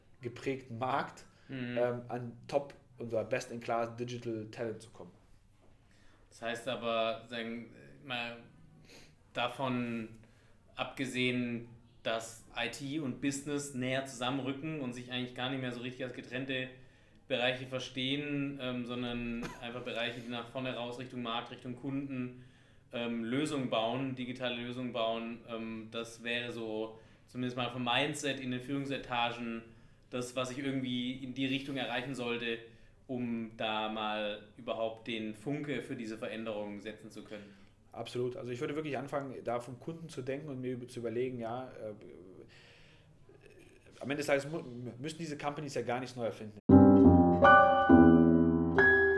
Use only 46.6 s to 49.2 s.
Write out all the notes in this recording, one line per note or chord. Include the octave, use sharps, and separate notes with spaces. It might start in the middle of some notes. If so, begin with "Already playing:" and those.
G2 G3 C4 C#4
F2
C#5 D5 G5 D6 F#6
E2 C4 E4
G4 G#6